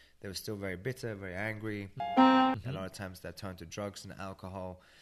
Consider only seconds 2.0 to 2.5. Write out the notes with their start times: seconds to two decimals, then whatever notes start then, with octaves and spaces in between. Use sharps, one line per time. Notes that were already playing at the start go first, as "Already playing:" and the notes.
Already playing: F5 G#5
2.17 C4 G5 A#5